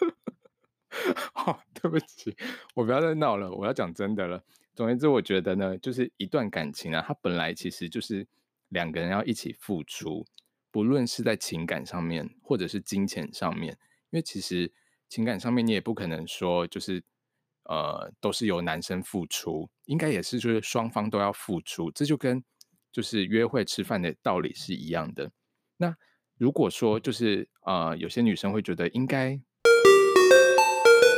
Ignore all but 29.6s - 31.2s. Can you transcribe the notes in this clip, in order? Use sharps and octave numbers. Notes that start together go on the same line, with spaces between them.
A#4
G4
F#4
C5
A5
A#4
B4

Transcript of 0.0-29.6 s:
好，对不起，我不要再闹了，我要讲真的了。总而言之，我觉得呢，就是一段感情啊，它本来其实就是两个人要一起付出，不论是在情感上面，或者是金钱上面。因为其实情感上面，你也不可能说就是呃都是由男生付出，应该也是就是双方都要付出。这就跟就是约会吃饭的道理是一样的。那如果说就是呃有些女生会觉得应该